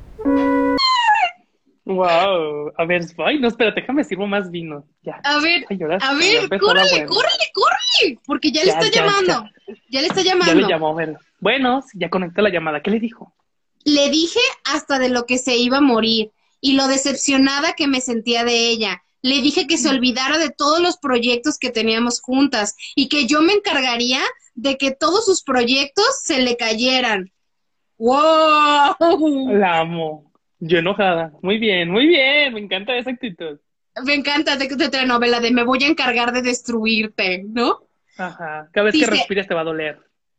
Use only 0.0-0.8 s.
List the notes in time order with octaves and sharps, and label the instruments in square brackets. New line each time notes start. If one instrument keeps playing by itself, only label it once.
[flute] A4
[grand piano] C#4 [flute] B4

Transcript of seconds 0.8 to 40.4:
Wow, a ver, ay, no, espérate, déjame sirvo más vino. Ya. A ver, a ver, córrele, córrele, córrele, porque ya, le está llamando. Ya. le está llamando. Ya le llamó, a ver. Bueno, ya conectó la llamada. ¿Qué le dijo? Le dije hasta de lo que se iba a morir y lo decepcionada que me sentía de ella. Le dije que se olvidara de todos los proyectos que teníamos juntas y que yo me encargaría de que todos sus proyectos se le cayeran. ¡Wow! La amo. Yo enojada. Muy bien, muy bien. Me encanta esa actitud. Me encanta de, de telenovela de me voy a encargar de destruirte, ¿no? Ajá. Cada vez que respires te va a doler.